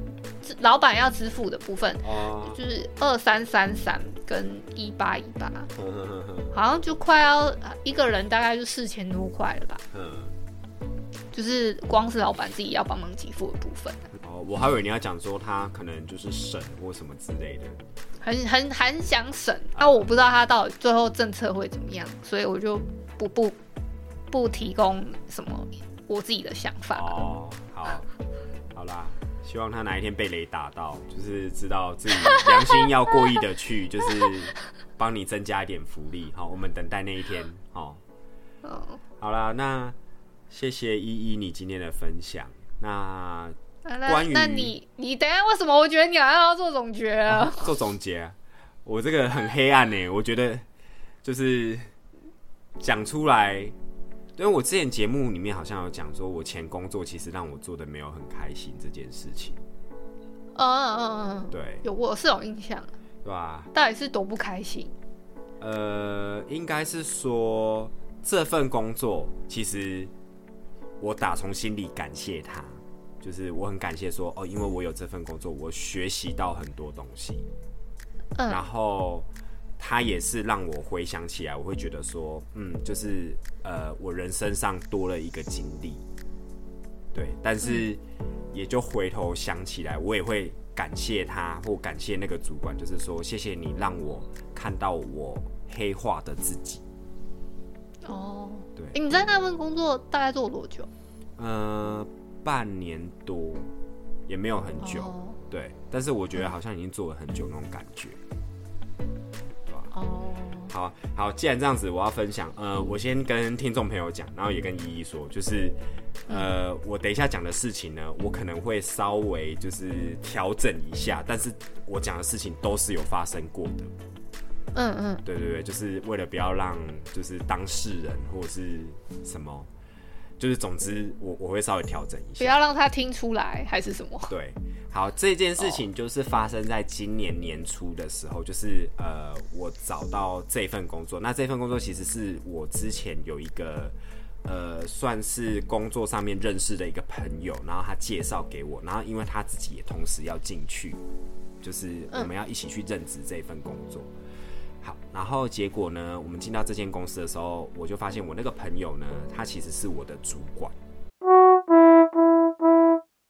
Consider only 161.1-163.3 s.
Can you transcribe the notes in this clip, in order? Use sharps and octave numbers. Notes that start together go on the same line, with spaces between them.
F#4
E4
E4
E4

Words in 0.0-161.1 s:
是老板要支付的部分，哦，就是二三三三跟一八一八，好像就快要一个人大概就四千多块了吧，嗯，就是光是老板自己要帮忙给付的部分。哦，我还以为你要讲说他可能就是省或什么之类的。很很很想省，那、我不知道他到底最后政策会怎么样，所以我就不不不提供什么我自己的想法。哦，好，好啦，希望他哪一天被雷打到，就是知道自己良心要过意的去，就是帮你增加一点福利。好，我们等待那一天。好，嗯，好啦，那谢谢依依你今天的分享。那关于那你你等一下为什么我觉得你好像要做总结了？做总结啊，我这个很黑暗呢，我觉得就是讲出来，因为我之前节目里面好像有讲说，我前工作其实让我做的没有很开心这件事情，嗯嗯嗯嗯，对有我是有印象，对吧？到底是多不开心？呃，应该是说这份工作其实我打从心里感谢他，就是我很感谢说哦，因为我有这份工作，我学习到很多东西。然嗯后他也是让我回想起来，我会觉得说，嗯，就是呃，我人生上多了一个经历，对，但是也就回头想起来，我也会感谢他或感谢那个主管，就是说，谢谢你让我看到我黑化的自己，哦，对诶你在那份工作大概做多久？呃，半年多也没有很久，哦对，但是我觉得好像已经做了很久那种感觉。哦，好好，既然这样子，我要分享。呃，我先跟听众朋友讲，然后也跟依依说，就是呃，我等一下讲的事情呢，我可能会稍微就是调整一下，但是我讲的事情都是有发生过的。嗯嗯，对对对，就是为了不要让就是当事人或者是什么，就是总之我我会稍微调整一下。不要让他听出来还是什么？对，好，这件事情就是发生在今年年初的时候，就是呃，我找到这份工作。那这份工作其实是我之前有一个呃，算是工作上面认识的一个朋友，然后他介绍给我，然后因为他自己也同时要进去，就是我们要一起去任职这份工作。好，然后结果呢，我们进到这间公司的时候，我就发现我那个朋友呢，他其实是我的主管，